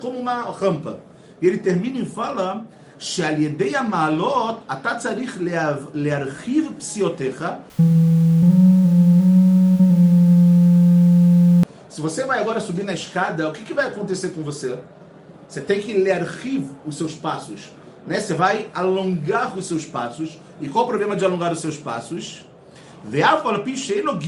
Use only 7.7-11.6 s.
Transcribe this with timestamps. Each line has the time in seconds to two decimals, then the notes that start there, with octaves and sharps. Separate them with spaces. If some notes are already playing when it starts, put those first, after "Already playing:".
7.79 E3
8.42 F3
8.49 F#3
8.85 F3
9.19 F#3
9.79 F#3
9.90 F3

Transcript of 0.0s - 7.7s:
como uma rampa. E ele termina e fala, שעל ידי המעלות אתה צריך להרחיב פסיעותיך